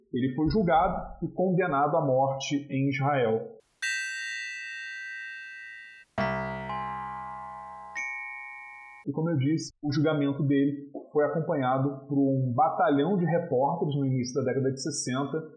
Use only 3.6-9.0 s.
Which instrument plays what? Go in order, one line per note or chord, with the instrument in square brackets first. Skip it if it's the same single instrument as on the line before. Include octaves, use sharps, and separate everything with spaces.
[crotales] G6 A#6 B6 E7 F7
[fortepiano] C2 [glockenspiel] A#5 B6
[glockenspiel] G#5 C6
A#6 C#7 D7